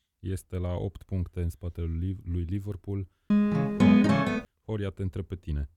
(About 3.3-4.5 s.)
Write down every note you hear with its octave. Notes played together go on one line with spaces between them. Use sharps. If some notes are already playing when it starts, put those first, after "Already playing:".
Already playing: G#3
C#3 E3
F#2 G#3 B3
D#4
C#3 E3 A3 C#4
B3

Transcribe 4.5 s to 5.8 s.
Horia, te întreb pe tine.